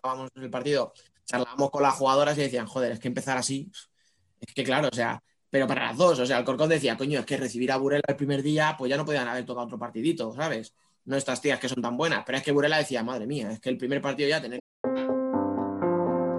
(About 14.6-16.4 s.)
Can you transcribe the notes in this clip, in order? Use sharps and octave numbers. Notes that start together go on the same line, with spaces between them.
C4
C4
G2
G2
F3
C4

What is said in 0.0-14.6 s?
acabamos el partido charlábamos con las jugadoras y decían, joder, es que empezar así, es que claro, o sea, pero para las dos, o sea, el Corcón decía, coño, es que recibir a Burela el primer día, pues ya no podían haber tocado otro partidito, ¿sabes? No estas tías que son tan buenas, pero es que Burela decía, madre mía, es que el primer partido ya tener